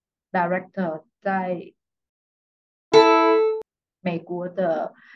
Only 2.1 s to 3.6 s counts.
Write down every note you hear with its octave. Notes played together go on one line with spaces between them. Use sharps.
E4 A4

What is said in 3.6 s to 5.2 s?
美国的